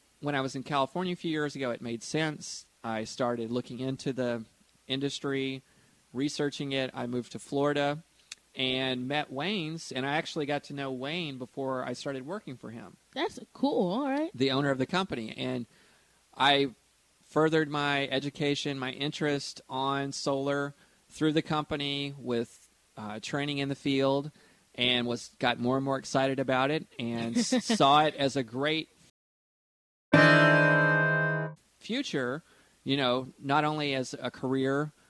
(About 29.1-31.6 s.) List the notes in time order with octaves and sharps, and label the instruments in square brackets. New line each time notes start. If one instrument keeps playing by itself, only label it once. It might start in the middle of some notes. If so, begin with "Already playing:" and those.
[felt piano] D#3 [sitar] E3 G#3 [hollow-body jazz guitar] D4 [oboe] C5